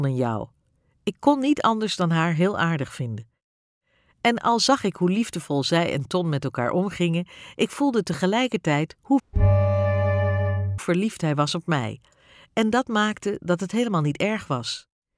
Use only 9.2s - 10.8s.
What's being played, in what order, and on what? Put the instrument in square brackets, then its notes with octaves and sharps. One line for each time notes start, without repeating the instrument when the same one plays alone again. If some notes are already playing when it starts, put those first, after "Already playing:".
[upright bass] G2 [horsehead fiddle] G#3 D5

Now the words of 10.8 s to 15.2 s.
verliefd hij was op mij. En dat maakte dat het helemaal niet erg was.